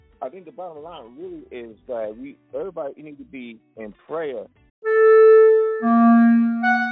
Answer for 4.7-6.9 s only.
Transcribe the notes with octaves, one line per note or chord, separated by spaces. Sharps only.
A4
A#3
F#5